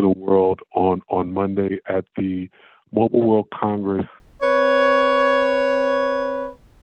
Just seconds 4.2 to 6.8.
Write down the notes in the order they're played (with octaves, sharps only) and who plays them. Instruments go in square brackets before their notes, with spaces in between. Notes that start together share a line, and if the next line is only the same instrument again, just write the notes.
[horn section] C4 B4 C#5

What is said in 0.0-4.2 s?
the world on, on Monday at the Mobile World Congress